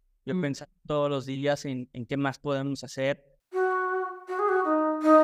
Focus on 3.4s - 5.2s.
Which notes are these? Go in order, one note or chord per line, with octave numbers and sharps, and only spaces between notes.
F#4
F#4
G#4
F#4
D#4
D#4